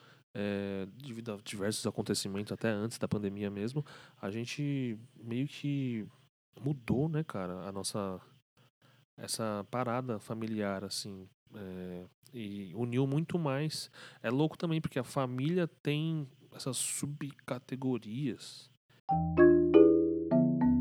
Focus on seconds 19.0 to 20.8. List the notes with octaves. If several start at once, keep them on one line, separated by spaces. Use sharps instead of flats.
E2 E3 G5
D4 F4 D#5 C#6 G#6
D#4 E4 G4 G#4 B4 D5
D3 F3 B3 E5
D#2 B3